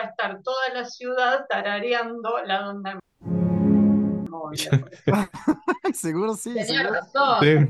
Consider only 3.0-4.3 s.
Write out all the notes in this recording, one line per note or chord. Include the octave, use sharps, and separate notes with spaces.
E2 G#2 C#3 F3 G#3 C#4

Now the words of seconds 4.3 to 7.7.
móvil. Seguro sí, Tenía seguro. razón,